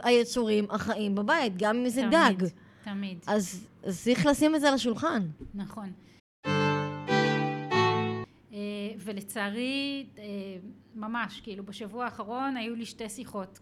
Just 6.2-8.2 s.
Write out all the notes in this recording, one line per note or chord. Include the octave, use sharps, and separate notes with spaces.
G2 D3 G3 D4 A4 C5
D3 A3 E4 G4 B4
A2 E3 A3 F#4 A4